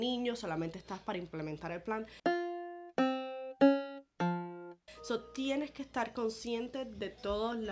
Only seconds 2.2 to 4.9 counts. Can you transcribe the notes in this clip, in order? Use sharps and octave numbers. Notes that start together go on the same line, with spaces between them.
F4
C4
C#4
F3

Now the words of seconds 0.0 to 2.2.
niño, solamente estás para implementar el plan.